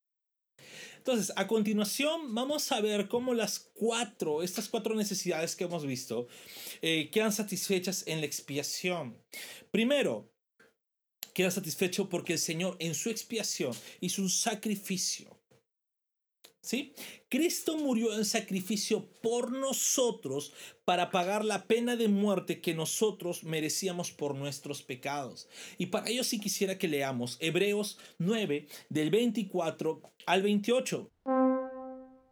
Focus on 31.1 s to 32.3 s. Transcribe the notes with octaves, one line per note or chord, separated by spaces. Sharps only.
C4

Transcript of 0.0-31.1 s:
Entonces, a continuación vamos a ver cómo las cuatro, estas cuatro necesidades que hemos visto, eh, quedan satisfechas en la expiación. Primero, queda satisfecho porque el Señor en su expiación hizo un sacrificio ¿Sí? Cristo murió en sacrificio por nosotros para pagar la pena de muerte que nosotros merecíamos por nuestros pecados. Y para ello sí quisiera que leamos Hebreos 9 del 24 al 28.